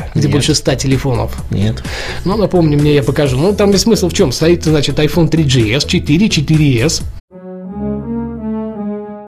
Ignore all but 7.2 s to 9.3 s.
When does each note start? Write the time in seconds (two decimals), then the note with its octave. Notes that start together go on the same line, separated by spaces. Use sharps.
7.34 F#3
7.70 D2 C#3 G#3
8.06 A#3
8.41 A3
8.78 G#3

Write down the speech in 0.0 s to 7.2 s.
где Нет. больше 100 телефонов? Нет. Ну, напомни мне, я покажу. Ну, там весь смысл в чем? Стоит, значит, iPhone 3GS, 4, 4S,